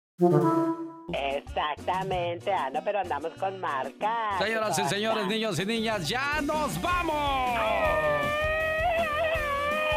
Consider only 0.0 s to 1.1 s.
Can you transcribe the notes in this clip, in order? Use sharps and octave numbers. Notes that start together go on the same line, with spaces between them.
F3
D3
E4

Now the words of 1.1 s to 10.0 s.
Exactamente, Ana, pero andamos con marca. Señoras y señores, niños y niñas, ¡ya nos vamos!